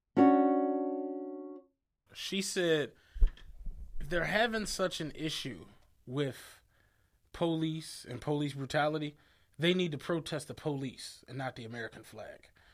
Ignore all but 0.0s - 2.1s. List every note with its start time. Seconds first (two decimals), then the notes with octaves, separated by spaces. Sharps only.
0.17 C#4 D4 F#4 C#5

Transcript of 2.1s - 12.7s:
She said they're having such an issue with police and police brutality, they need to protest the police and not the American flag.